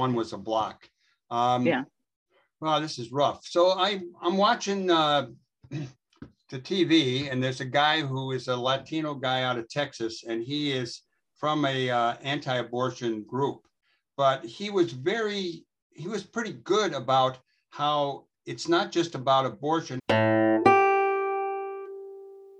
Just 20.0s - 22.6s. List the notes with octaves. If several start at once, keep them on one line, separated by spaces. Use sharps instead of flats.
A2
G4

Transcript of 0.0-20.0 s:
one was a block. Um, yeah. Wow, this is rough. So I I'm watching. Uh, the TV, and there's a guy who is a Latino guy out of Texas, and he is from a uh, anti-abortion group, but he was very he was pretty good about how it's not just about abortion;